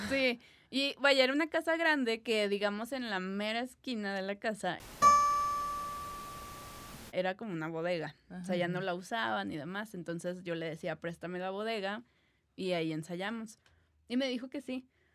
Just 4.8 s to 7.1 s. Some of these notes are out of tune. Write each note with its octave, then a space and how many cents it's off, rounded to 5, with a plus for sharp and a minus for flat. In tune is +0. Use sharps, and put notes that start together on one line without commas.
D5 -20